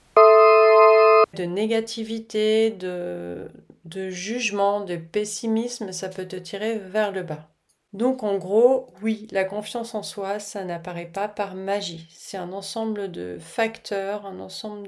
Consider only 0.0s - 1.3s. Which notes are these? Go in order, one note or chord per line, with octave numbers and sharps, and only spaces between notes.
A4 E5 C6 D#6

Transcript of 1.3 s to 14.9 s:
de négativité, de, de jugement, de pessimisme, ça peut te tirer vers le bas. Donc en gros, oui, la confiance en soi, ça n'apparaît pas par magie. C'est un ensemble de facteurs, un ensemble